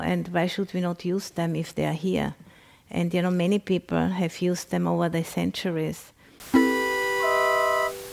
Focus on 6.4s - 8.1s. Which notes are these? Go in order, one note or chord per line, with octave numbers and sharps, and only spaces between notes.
C4 E4 G4 A4 B4 B5
D#5 E5 C6